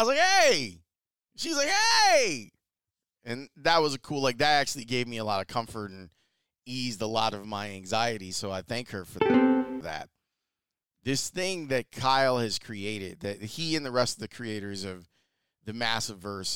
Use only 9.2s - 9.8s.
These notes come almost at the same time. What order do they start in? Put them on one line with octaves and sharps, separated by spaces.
A4 G4 B3 C4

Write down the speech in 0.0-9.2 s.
I was like, "Hey," she's like, "Hey," and that was a cool. Like that actually gave me a lot of comfort and eased a lot of my anxiety. So I thank her for